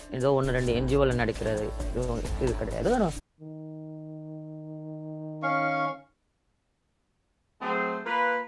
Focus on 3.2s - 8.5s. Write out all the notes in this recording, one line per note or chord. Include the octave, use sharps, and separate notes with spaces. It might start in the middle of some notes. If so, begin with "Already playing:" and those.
D#3
C#4 F5 C#6
F#3 A3 C4 G#4 C5
A#3 F4 A#4 B4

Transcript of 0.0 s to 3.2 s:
ஏதோ ஒன்று ரெண்டு என்ஜிஓவில் நடிக்கிறது இது இது கிடையாது.